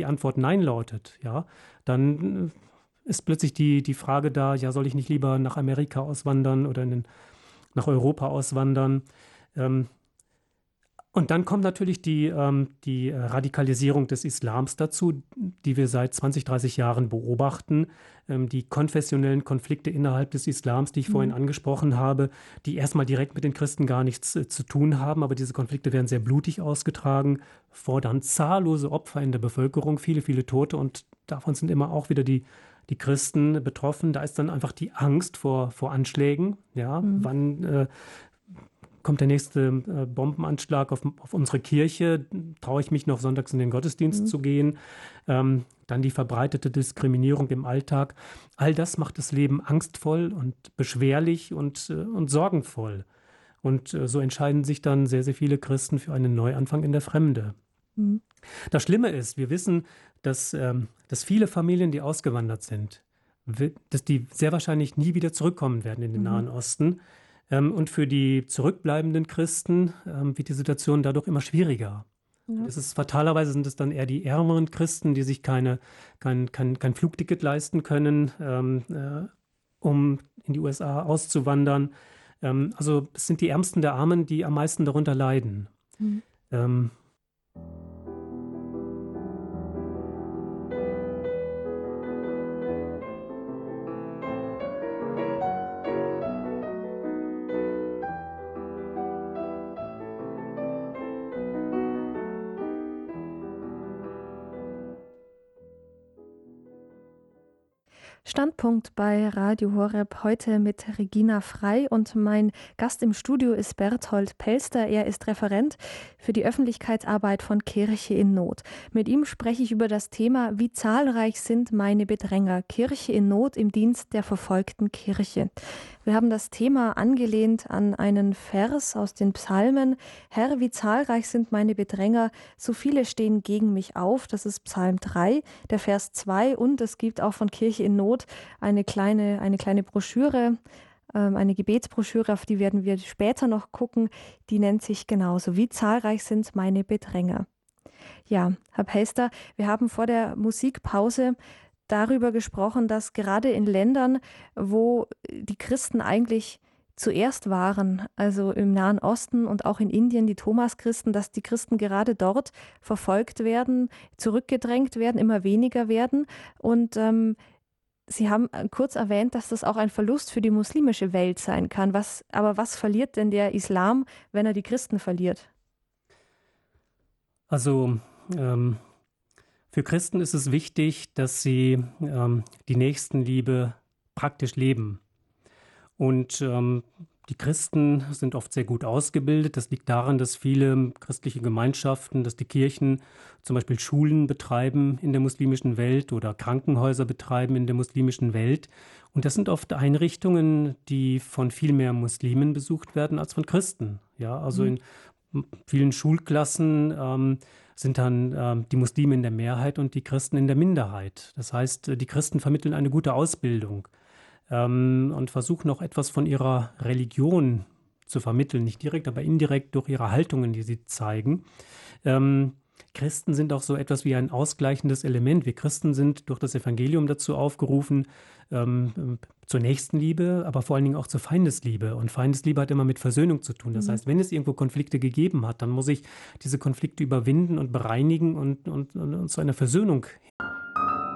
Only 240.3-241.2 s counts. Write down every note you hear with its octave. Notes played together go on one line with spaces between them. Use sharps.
F6
D#6
E6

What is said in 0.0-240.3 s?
Antwort Nein lautet, ja, dann äh, ist plötzlich die, die Frage da, ja, soll ich nicht lieber nach Amerika auswandern oder in, nach Europa auswandern? Ähm, und dann kommt natürlich die, ähm, die Radikalisierung des Islams dazu, die wir seit 20, 30 Jahren beobachten. Ähm, die konfessionellen Konflikte innerhalb des Islams, die ich mhm. vorhin angesprochen habe, die erstmal direkt mit den Christen gar nichts äh, zu tun haben, aber diese Konflikte werden sehr blutig ausgetragen, fordern zahllose Opfer in der Bevölkerung, viele, viele Tote und davon sind immer auch wieder die die Christen betroffen. Da ist dann einfach die Angst vor, vor Anschlägen. Ja, mhm. wann äh, kommt der nächste äh, Bombenanschlag auf, auf, unsere Kirche, traue ich mich noch sonntags in den Gottesdienst mhm. zu gehen, ähm, dann die verbreitete Diskriminierung im Alltag. All das macht das Leben angstvoll und beschwerlich und, äh, und sorgenvoll. Und äh, so entscheiden sich dann sehr, sehr viele Christen für einen Neuanfang in der Fremde. Mhm. Das Schlimme ist, wir wissen, dass, ähm, dass viele Familien, die ausgewandert sind, dass die sehr wahrscheinlich nie wieder zurückkommen werden in den mhm. Nahen Osten ähm, und für die zurückbleibenden Christen ähm, wird die Situation dadurch immer schwieriger. Ja. Ist fatalerweise sind es dann eher die ärmeren Christen, die sich keine, kein, kein, kein Flugticket leisten können, ähm, äh, um in die USA auszuwandern. Ähm, also es sind die Ärmsten der Armen, die am meisten darunter leiden. Mhm. Standpunkt bei Radio Horeb heute mit Regina Frei und mein Gast im Studio ist Berthold Pelster. Er ist Referent für die Öffentlichkeitsarbeit von Kirche in Not. Mit ihm spreche ich über das Thema, wie zahlreich sind meine Bedränger? Kirche in Not im Dienst der verfolgten Kirche. Wir haben das Thema angelehnt an einen Vers aus den Psalmen. Herr, wie zahlreich sind meine Bedränger, so viele stehen gegen mich auf. Das ist Psalm 3, der Vers 2 und es gibt auch von Kirche in Not eine kleine, eine kleine Broschüre, ähm, eine Gebetsbroschüre, auf die werden wir später noch gucken. Die nennt sich genauso. Wie zahlreich sind meine Bedränger? Ja, Herr Pester, wir haben vor der Musikpause darüber gesprochen, dass gerade in Ländern, wo die Christen eigentlich zuerst waren, also im Nahen Osten und auch in Indien, die Thomas-Christen, dass die Christen gerade dort verfolgt werden, zurückgedrängt werden, immer weniger werden. Und ähm, Sie haben kurz erwähnt, dass das auch ein Verlust für die muslimische Welt sein kann. Was, aber was verliert denn der Islam, wenn er die Christen verliert? Also ähm, für Christen ist es wichtig, dass sie ähm, die Nächstenliebe praktisch leben. Und ähm, die Christen sind oft sehr gut ausgebildet. Das liegt daran, dass viele christliche Gemeinschaften, dass die Kirchen zum Beispiel Schulen betreiben in der muslimischen Welt oder Krankenhäuser betreiben in der muslimischen Welt. Und das sind oft Einrichtungen, die von viel mehr Muslimen besucht werden als von Christen. Ja, also mhm. in vielen Schulklassen ähm, sind dann ähm, die Muslime in der Mehrheit und die Christen in der Minderheit. Das heißt, die Christen vermitteln eine gute Ausbildung ähm, und versuchen auch etwas von ihrer Religion zu vermitteln, nicht direkt, aber indirekt durch ihre Haltungen, die sie zeigen. Ähm, Christen sind auch so etwas wie ein ausgleichendes Element. Wir Christen sind durch das Evangelium dazu aufgerufen, ähm, zur Nächstenliebe, aber vor allen Dingen auch zur Feindesliebe. Und Feindesliebe hat immer mit Versöhnung zu tun. Das mhm. heißt, wenn es irgendwo Konflikte gegeben hat, dann muss ich diese Konflikte überwinden und bereinigen und, und, und, und zu einer Versöhnung